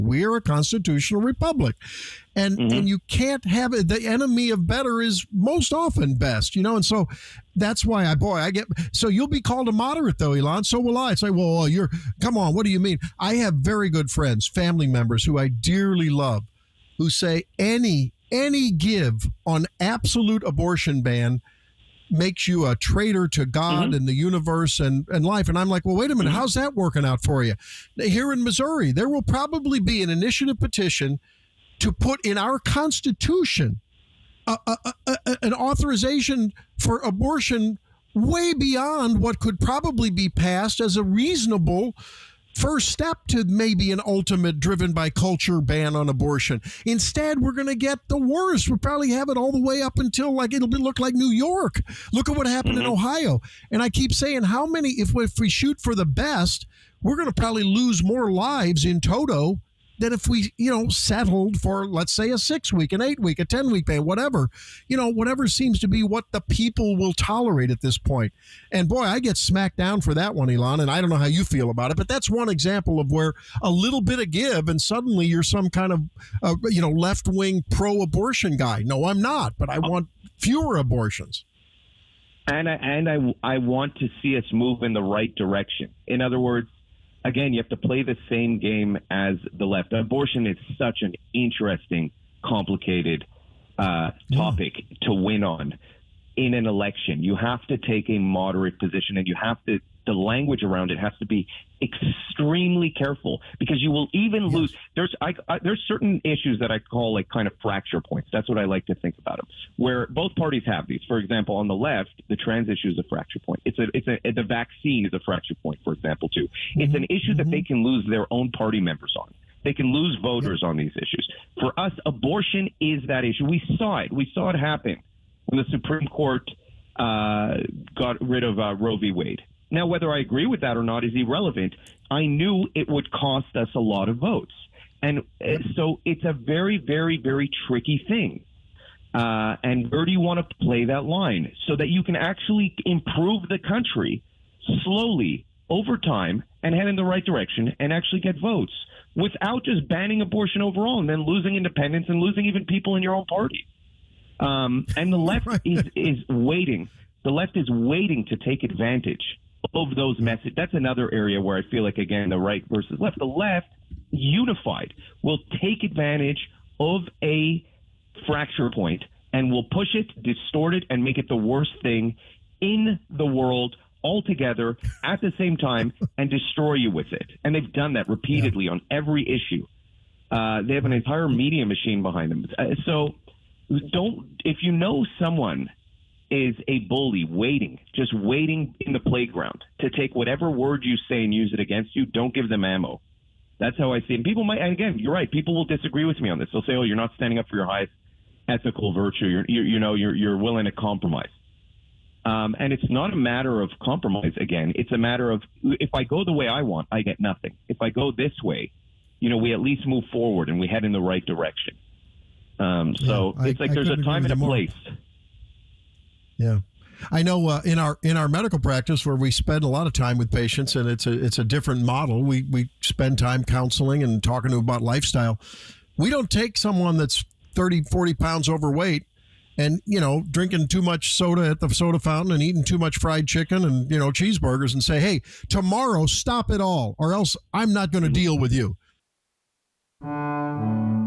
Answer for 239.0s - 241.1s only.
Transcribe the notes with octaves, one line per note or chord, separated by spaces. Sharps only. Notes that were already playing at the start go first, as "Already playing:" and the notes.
D3
A2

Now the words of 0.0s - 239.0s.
We are a constitutional republic. And, mm-hmm. and you can't have it. The enemy of better is most often best, you know? And so that's why I, boy, I get, so you'll be called a moderate though, Ilan. So will I. It's like, well, you're, come on. What do you mean? I have very good friends, family members who I dearly love who say any, any give on absolute abortion ban makes you a traitor to God mm-hmm. and the universe and, and life. And I'm like, well, wait a minute, mm-hmm. how's that working out for you? Here in Missouri, there will probably be an initiative petition to put in our Constitution a, a, a, a- an authorization for abortion way beyond what could probably be passed as a reasonable first step to maybe an ultimate driven by culture ban on abortion. Instead, we're going to get the worst. We'll probably have it all the way up until like it'll be, look like New York. Look at what happened in mm-hmm. Ohio. And I keep saying, how many, if, if we shoot for the best, we're going to probably lose more lives in toto than if we, you know, settled for, let's say, a six week, an eight week, a 10 week ban, whatever, you know, whatever seems to be what the people will tolerate at this point. And boy, I get smacked down for that one, Ilan. And I don't know how you feel about it, but that's one example of where a little bit of give and suddenly you're some kind of, uh, you know, left wing pro abortion guy. No, I'm not, but I want fewer abortions. and I, and I I want to see us move in the right direction. In other words, again, you have to play the same game as the left. Abortion is such an interesting, complicated uh, topic to win on in an election. You have to take a moderate position, and you have to. The language around it has to be extremely careful because you will even lose. There's I, I, there's certain issues that I call like kind of fracture points. That's what I like to think about them, where both parties have these. For example, on the left, the trans issue is a fracture point. It's a it's a the vaccine is a fracture point. For example, too. It's an issue that they can lose their own party members on. They can lose voters on these issues. For us, abortion is that issue. We saw it. We saw it happen when the Supreme Court uh, got rid of uh, Roe v. Wade. Now, whether I agree with that or not is irrelevant. I knew it would cost us a lot of votes. And uh, so it's a very, very, very tricky thing. Uh, and where do you want to play that line so that you can actually improve the country slowly over time and head in the right direction and actually get votes without just banning abortion overall and then losing independence and losing even people in your own party? Um, and the left is, is waiting. The left is waiting to take advantage of those messages. That's another area where I feel like, again, the right versus left. The left, unified, will take advantage of a fracture point and will push it, distort it, and make it the worst thing in the world altogether at the same time and destroy you with it. And they've done that repeatedly on every issue. Uh, they have an entire media machine behind them. Uh, so don't, if you know someone is a bully waiting, just waiting in the playground to take whatever word you say and use it against you, don't give them ammo. That's how I see it. And people might, and again, you're right. People will disagree with me on this. They'll say, "Oh, you're not standing up for your highest ethical virtue. You're, you're you know, you're you're willing to compromise." Um, and it's not a matter of compromise. Again, it's a matter of if I go the way I want, I get nothing. If I go this way, you know, we at least move forward and we head in the right direction. Um, so Yeah, I- it's like I there's a time and a more. place. Yeah. I know uh, in our in our medical practice where we spend a lot of time with patients and it's a it's a different model. We we spend time counseling and talking to them about lifestyle. We don't take someone that's 30 40 pounds overweight and you know drinking too much soda at the soda fountain and eating too much fried chicken and you know cheeseburgers and say, "Hey, tomorrow stop it all or else I'm not going to deal with you."